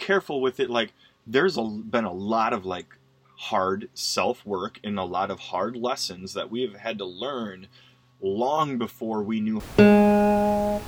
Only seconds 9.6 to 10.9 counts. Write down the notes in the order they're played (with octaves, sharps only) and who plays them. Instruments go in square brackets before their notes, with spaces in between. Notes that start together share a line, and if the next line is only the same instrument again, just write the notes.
[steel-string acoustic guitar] G#3